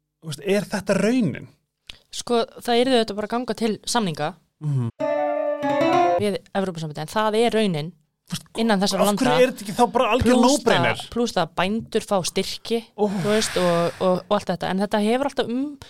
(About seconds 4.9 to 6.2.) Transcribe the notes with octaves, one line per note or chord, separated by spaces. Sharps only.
D4 D#5
E5
F#5
F5
D#5
D5
D5
C#4
D4 C#5
E4
F#5
F4
C5